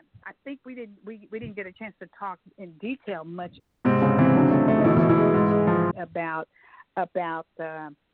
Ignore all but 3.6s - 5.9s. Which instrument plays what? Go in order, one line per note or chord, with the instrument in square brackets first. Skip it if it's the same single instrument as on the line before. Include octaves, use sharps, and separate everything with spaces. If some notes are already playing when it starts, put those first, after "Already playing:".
[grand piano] G#2 [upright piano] C3 C4
[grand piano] G#2 [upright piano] C#3 C#4
[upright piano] C3 C4 [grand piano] E3
[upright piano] D3 D4 [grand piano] F#3
[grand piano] A3
A3
[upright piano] D#4
[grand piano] B2 [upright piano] E3 E4
[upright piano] E3 E4
[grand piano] B2
[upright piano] E3 E4
[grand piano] G#3
G#2
G#3
F3